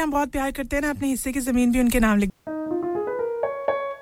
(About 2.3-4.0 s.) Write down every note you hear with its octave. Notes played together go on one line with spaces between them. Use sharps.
D#4
D#4
F4
F4
G#4
B4
A#4
C#5
C#5